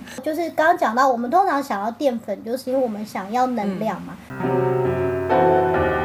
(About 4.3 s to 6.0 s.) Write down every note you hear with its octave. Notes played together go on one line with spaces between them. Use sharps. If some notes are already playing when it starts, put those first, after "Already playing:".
Already playing: C2
C3 F#3
F#2
E3 C4 F#4 A4
D#2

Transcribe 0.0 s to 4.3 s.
就是刚刚讲到，我们通常想要淀粉，就是因为我们想要能量嘛。